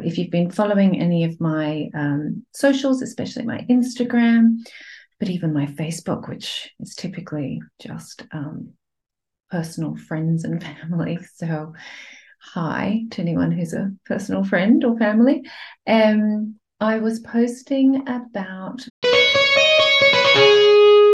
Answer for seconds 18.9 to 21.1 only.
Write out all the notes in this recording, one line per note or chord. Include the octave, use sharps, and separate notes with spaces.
B4
C#5
C#5
D#5
C#5
C#5
B4
C#5
G#4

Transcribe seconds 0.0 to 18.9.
if you've been following any of my um, socials, especially my Instagram, but even my Facebook, which is typically just um, personal friends and family. So, hi to anyone who's a personal friend or family. Um, I was posting about